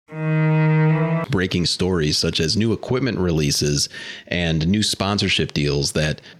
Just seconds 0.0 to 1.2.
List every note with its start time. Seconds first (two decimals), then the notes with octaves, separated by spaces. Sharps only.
0.12 D#3
0.89 E3